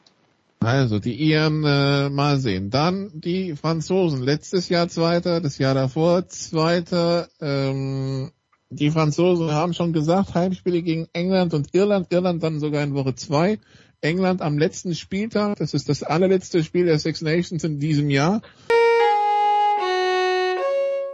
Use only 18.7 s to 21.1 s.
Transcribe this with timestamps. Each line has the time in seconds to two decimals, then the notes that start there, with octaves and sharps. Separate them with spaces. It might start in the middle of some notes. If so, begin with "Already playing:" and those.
Already playing: A#4
19.00 G#4
19.79 F#4
20.59 C#5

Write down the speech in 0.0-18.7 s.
Also die Iren äh, mal sehen. Dann die Franzosen. Letztes Jahr Zweiter, das Jahr davor Zweiter. Ähm, die Franzosen haben schon gesagt, Heimspiele gegen England und Irland. Irland dann sogar in Woche zwei. England am letzten Spieltag. Das ist das allerletzte Spiel der Six Nations in diesem Jahr.